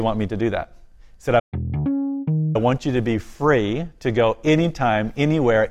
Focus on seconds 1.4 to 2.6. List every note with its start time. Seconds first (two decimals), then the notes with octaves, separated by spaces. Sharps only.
1.53 E1
1.74 D2
1.86 C#4
2.27 D#3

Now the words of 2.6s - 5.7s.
want you to be free to go anytime, anywhere,